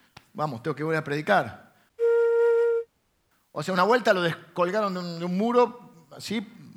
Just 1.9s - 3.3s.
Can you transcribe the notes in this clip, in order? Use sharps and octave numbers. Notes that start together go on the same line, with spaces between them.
A#4